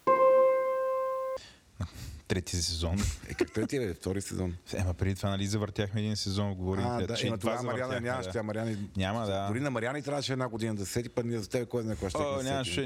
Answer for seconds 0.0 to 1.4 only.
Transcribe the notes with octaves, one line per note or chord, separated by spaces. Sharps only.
C5